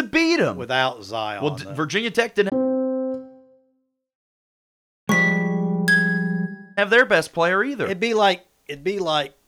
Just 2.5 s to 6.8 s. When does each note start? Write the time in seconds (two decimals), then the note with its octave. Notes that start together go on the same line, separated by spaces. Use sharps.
2.52 C4
5.09 F3 G3 G#3 C#6 B6
5.88 G#6